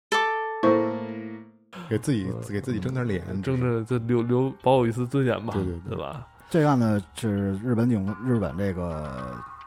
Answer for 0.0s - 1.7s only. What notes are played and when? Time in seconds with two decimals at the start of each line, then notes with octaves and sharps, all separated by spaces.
0.12 A4 D6
0.63 A2 A3 A#3 E4 C5 C#6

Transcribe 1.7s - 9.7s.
给自己给自己争点脸，争着就留留保有一丝尊严吧，对对对对吧？这个案呢是日本警日本这个